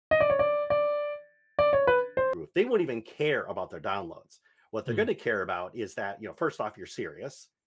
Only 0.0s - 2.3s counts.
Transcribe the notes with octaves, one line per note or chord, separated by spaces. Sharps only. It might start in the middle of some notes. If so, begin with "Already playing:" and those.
D#5
D5
C#5
D5
D5
D5
C#5
B4
C5